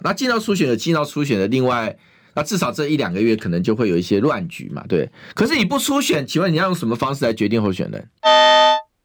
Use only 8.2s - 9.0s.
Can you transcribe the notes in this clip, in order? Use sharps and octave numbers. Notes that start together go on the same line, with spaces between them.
D#5 A5